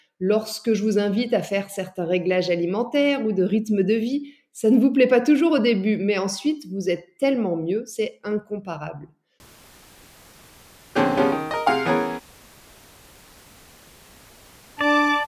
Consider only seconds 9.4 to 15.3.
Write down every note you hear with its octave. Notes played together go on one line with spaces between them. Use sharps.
A#1 D3 C4 C#4 G4
C#3 F3 G3 B3 C#4
D#3
A#4 D#5
C3 G#4 F5 F#5
E3 B3 C#4 G#4 A#4
D4 D5 A5 D6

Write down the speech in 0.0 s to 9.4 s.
lorsque je vous invite à faire certains réglages alimentaires ou de rythme de vie, ça ne vous plaît pas toujours au début, mais ensuite vous êtes tellement mieux, c'est incomparable.